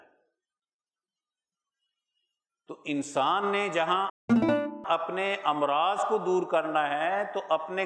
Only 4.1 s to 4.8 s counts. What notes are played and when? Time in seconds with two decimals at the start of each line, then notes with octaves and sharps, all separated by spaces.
4.29 A#3
4.36 A3
4.42 E4
4.48 D4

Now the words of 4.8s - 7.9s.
اپنے امراض کو دور کرنا ہے، تو اپنے